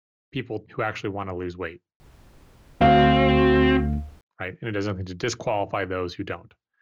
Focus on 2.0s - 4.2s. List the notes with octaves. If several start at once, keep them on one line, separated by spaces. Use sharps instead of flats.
D2 C4 F#4 F5